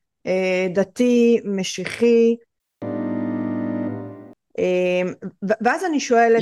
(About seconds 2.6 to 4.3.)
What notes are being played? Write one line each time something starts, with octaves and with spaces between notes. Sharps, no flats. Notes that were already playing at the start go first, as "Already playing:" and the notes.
A2 G3 B3 D4 D#4 F4